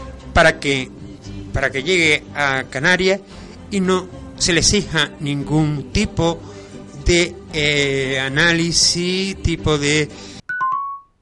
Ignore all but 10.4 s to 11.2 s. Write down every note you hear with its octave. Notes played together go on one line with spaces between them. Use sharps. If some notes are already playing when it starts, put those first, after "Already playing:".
F#6
C6
C#6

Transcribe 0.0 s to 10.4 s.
para que, para que llegue a Canarias y no se le exija ningún tipo de eh, análisis, tipo de,